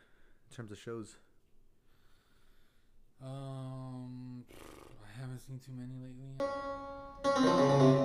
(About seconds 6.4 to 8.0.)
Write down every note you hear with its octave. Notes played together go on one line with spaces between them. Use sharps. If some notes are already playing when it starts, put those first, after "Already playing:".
Already playing: C#4
C#4
C4
D#3
F3
C#3
C#3
C3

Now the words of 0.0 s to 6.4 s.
terms of shows, Um, I haven't seen too many lately.